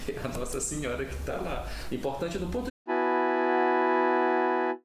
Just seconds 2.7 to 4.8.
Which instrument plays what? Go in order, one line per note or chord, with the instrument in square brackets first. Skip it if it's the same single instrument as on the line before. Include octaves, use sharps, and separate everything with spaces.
[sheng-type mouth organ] B3 E4 F#4 G#5 A5 B5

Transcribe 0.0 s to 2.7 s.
é a Nossa Senhora que está lá. Importante do ponto